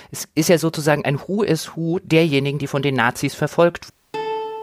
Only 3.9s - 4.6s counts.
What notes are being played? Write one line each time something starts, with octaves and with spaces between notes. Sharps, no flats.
A4